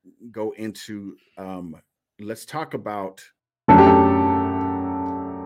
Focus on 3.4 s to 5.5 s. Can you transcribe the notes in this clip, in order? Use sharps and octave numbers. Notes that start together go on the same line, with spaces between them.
F#2 F#3 A3 D4 A4
G4
A4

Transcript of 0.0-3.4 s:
go into um let's talk about